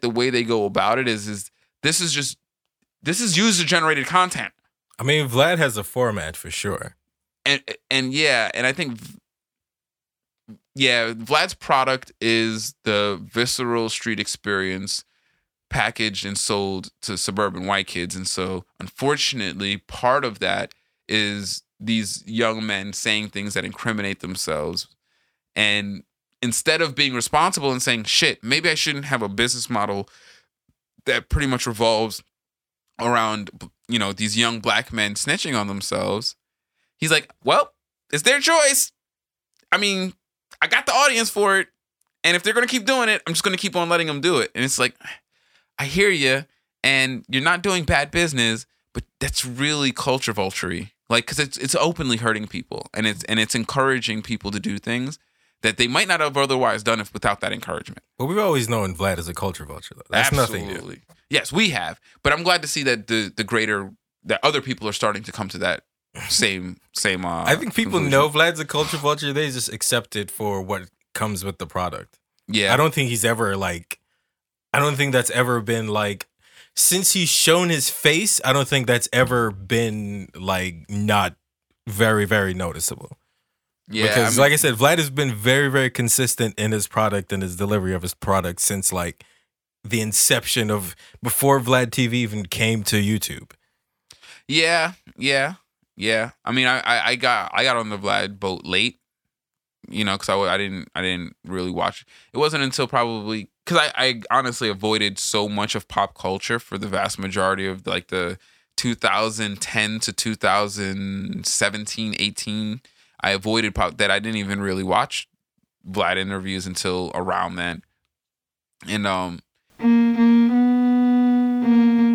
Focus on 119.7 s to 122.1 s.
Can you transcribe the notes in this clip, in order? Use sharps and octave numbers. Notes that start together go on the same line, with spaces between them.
A#3
A#3
B3
A#3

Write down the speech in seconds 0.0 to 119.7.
the way they go about it is is this is just this is user generated content. I mean, Vlad has a format for sure. and and yeah, and I think yeah, Vlad's product is the visceral street experience packaged and sold to suburban white kids, and so unfortunately, part of that is these young men saying things that incriminate themselves, and instead of being responsible and saying, "Shit, maybe I shouldn't have a business model that pretty much revolves around you know these young black men snitching on themselves." He's like, well, it's their choice. I mean, I got the audience for it. And if they're going to keep doing it, I'm just going to keep on letting them do it. And it's like, I hear you. And you're not doing bad business, but that's really culture vulture Like, cause it's, it's openly hurting people and it's, and it's encouraging people to do things that they might not have otherwise done if without that encouragement. But we've always known Vlad is a culture vulture. Though. That's nothing new. Yes, we have. But I'm glad to see that the, the greater, that other people are starting to come to that same, same, uh, I think people conclusion. know Vlad's a culture vulture. They just accept it for what comes with the product. Yeah. I don't think he's ever like. I don't think that's ever been like. Since he's shown his face, I don't think that's ever been like not very very noticeable. yeah. because, I mean- like I said, Vlad has been very very consistent in his product and his delivery of his product since like the inception of before Vlad TV even came to YouTube. Yeah, yeah, yeah. I mean, I, I, got I got on the Vlad boat late, you know, because I, I didn't I didn't really watch. It wasn't until probably because I, I honestly avoided so much of pop culture for the vast majority of like the 2010 to 2017, 18. I avoided pop that I didn't even really watch Vlad interviews until around then, and um,